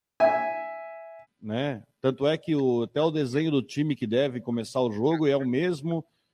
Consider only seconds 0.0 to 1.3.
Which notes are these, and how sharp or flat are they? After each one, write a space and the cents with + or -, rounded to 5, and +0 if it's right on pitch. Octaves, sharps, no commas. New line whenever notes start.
E5 +0 G#5 +0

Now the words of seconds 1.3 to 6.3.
né? Tanto é que o, até o desenho do time que deve começar o jogo é o mesmo.